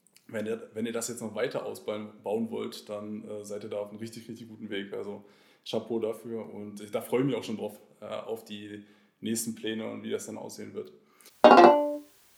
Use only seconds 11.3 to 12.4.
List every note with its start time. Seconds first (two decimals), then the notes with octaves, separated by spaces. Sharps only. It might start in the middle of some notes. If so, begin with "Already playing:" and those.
11.44 D#4
11.51 C#4
11.57 F3
11.64 D4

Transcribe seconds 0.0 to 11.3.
wenn ihr, wenn ihr das jetzt noch weiter ausbauen wollt, dann äh, seid ihr da auf einem richtig, richtig guten Weg. Also Chapeau dafür und da freue ich mich auch schon drauf, äh, auf die nächsten Pläne und wie das dann aussehen wird.